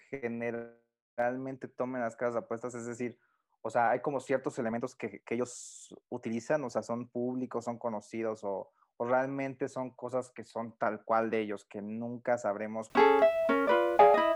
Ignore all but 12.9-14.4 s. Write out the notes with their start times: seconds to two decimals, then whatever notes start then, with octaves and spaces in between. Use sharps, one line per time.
12.95 C#4 G#4 A4
13.22 E5
13.49 C#4 A#4
13.67 F4 B4 D5
13.99 G#4 D5 F5 G#5
14.14 E4 D#5